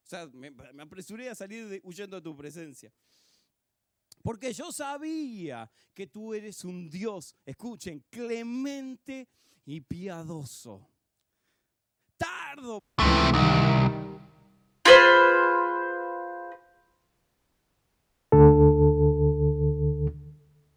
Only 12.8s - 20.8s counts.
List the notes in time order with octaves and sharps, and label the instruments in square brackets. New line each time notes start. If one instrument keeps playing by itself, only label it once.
[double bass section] C#2 E3 [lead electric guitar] C3 A3
[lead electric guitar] C2 [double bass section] D#3 G3
[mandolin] F4 G#4 B4 C5
[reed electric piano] D2 D3 A4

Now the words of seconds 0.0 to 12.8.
o sea, me, apresuré a salir huyendo de tu presencia. Porque yo sabía que tú eres un Dios, escuchen, clemente y piadoso, tardo